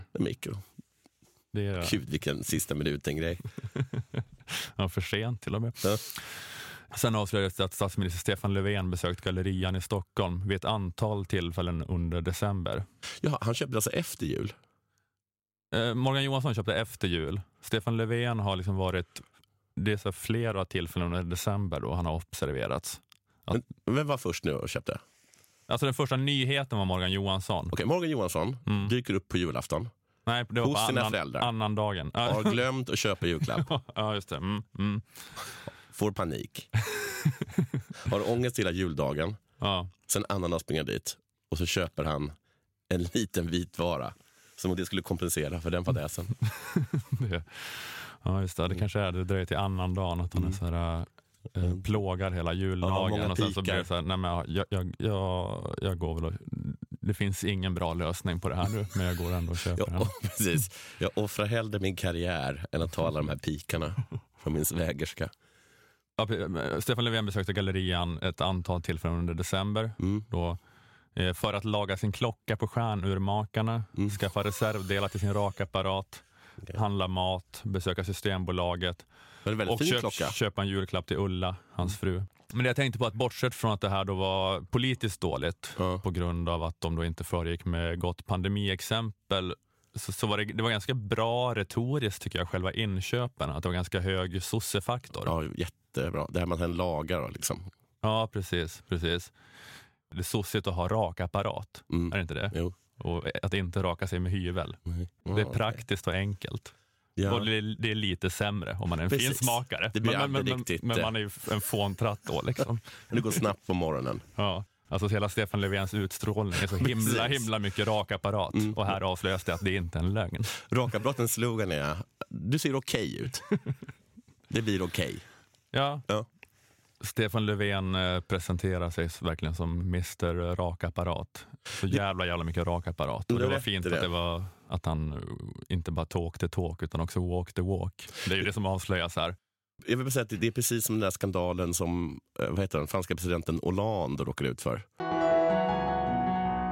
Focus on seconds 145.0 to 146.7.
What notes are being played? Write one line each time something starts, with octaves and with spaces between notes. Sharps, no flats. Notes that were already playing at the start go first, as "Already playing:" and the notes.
Already playing: E3 F#4
E3
E5
E3
F#3 F#5
C#2 G#5
F#3 F#5
B2 F#5
F#3
F#5
B1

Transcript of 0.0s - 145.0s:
En mikro? Det är Gud vilken sista minuten-grej. ja, för sent till och med. Ja. Sen avslöjades det att statsminister Stefan Löfven besökt Gallerian i Stockholm vid ett antal tillfällen under december. Ja, han köpte alltså efter jul? Eh, Morgan Johansson köpte efter jul. Stefan Löfven har liksom varit, det är så flera tillfällen under december då han har observerats. Men, vem var först nu och köpte? Alltså den första nyheten var Morgan Johansson. Okej, Morgan Johansson Mm. dyker upp på julafton, Nej, det var Hos på sina annan, föräldrar. annan dagen. Har glömt att köpa julklapp, ja, just det. Mm, mm. Får panik, har ångest hela juldagen, Ja. sen Anna springer dit och så köper han en liten vitvara. Som om det skulle kompensera för den fadäsen. Det, ja, just det. Det kanske är det dröjer till annan dagen att han är så här, eh, plågar hela Ja, juldagen. många och sen så blir det så här, nej men jag, jag, jag, jag går väl och, det finns ingen bra lösning på det här nu, men jag går ändå och köper den. precis. jag offrar hellre min karriär än att ta alla de här pikarna från min svägerska. Stefan Löfven besökte Gallerian ett antal tillfällen under december. Mm. Då, eh, för att laga sin klocka på stjärnurmakarna, Mm. skaffa reservdelar till sin rakapparat, Okej. handla mat, besöka Systembolaget och köp, köpa en julklapp till Ulla, hans fru. Men det jag tänkte på att bortsett från att det här då var politiskt dåligt Ja. på grund av att de då inte föregick med gott pandemiexempel så, så var det, det var ganska bra retoriskt tycker jag, själva inköpen. Att det var ganska hög sossefaktor. Ja, jättebra. Det här man sen lagar då, liksom. Ja, precis. precis. Det är sossigt att ha rakapparat, Mm. är det inte det? Jo. Och att inte raka sig med hyvel. Nej. Det är Ja, praktiskt och enkelt. Ja. Och det är, det är lite sämre om man är en Precis. fin smakare. Det blir men, men, riktigt, men man är ju en fåntratt då liksom. Det går snabbt på morgonen. Ja. Alltså hela Stefan Löfvens utstrålning är så himla. Mm. himla mycket rakapparat. Och här avslöjas det att det inte är en lögn. Rakabrotens slogan är, du ser okej ut. Det blir okej. Ja, Ja. Stefan Löfven eh, presenterar sig verkligen som Mr Rakapparat. Så jävla, jävla mycket rakapparat. Och Det var fint att, det var, att han eh, inte bara talk the talk utan också walk the walk. Det är ju det som avslöjas här. Jag vill bara säga att det är precis som den där skandalen som eh, vad heter den, franska presidenten Hollande råkade ut för.